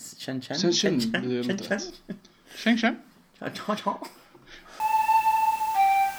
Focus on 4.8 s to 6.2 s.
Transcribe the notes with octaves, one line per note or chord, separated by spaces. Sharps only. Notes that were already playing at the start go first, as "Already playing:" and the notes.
Already playing: A5
G5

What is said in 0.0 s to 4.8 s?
Shenzhen, det är inte Shenzhen? Xinjiang. Ja, ja, ja.